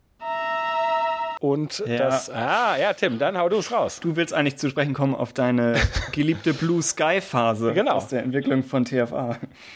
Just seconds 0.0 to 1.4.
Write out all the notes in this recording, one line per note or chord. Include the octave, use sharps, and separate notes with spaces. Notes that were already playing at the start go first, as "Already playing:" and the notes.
E5 A#5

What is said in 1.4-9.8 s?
und ja. das. Ah, ja, Tim, dann hau du es raus. Du willst eigentlich zu sprechen kommen kommen auf deine geliebte Blue Sky Phase genau. aus der Entwicklung von TFA.